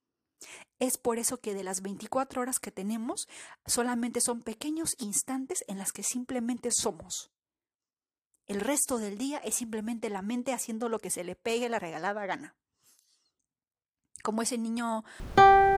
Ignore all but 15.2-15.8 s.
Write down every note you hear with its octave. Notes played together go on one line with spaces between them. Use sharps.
G4